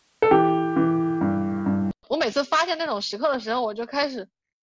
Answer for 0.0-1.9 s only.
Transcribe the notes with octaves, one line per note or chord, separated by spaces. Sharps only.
A4
E3 G4
E3
G2
G2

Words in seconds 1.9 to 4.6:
我每次发现那种时刻的时候，我就开始